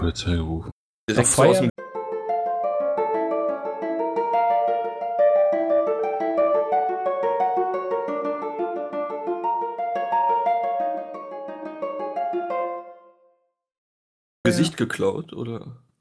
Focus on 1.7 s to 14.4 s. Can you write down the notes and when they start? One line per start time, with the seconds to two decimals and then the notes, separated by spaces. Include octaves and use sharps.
1.78 C5
1.95 A4
2.12 A4
2.29 F5
2.46 C5
2.64 D5
2.80 C#4
2.97 A4
3.14 E4
3.31 D5
3.48 C#4
3.65 A4
3.82 E4
3.99 A#4
4.16 A#4
4.33 F5
4.50 D5
4.68 A#4
4.84 A#4
5.01 F5
5.19 D5
5.35 G5
5.52 E4
5.70 D5
5.87 A4
6.03 G5
6.20 E4
6.37 D5
6.54 A4
6.72 F#5
6.89 F#4
7.06 C#5
7.23 A#4
7.40 F#5
7.57 F#4
7.74 C#5
7.91 A#4
8.08 D4
8.25 D4
8.42 A4
8.59 F4
8.76 D4
8.93 D4
9.10 A4
9.27 F4
9.44 A#5
9.61 A#4
9.78 F5
9.95 C#5
10.12 A#5
10.29 A#4
10.46 F5
10.63 C#5
10.80 D#4
10.97 D#4
11.14 C#5
11.31 G#4
11.48 D#4
11.65 D#4
11.82 C#5
11.99 G#4
12.16 F5
12.33 F4
12.50 C5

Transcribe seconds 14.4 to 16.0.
Gesicht geklaut, oder?